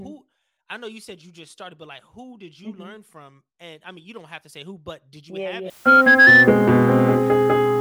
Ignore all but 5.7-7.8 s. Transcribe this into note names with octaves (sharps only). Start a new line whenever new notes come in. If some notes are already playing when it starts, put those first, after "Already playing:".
C4 F6
C4 G#6
G#6
B2 A6
G#3
B2
C4
G#4
G#4
G#4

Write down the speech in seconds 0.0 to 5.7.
who I know you said you just started, but like, who did you mm-hmm. learn from? And I mean, you don't have to say who, but did you yeah, have yeah,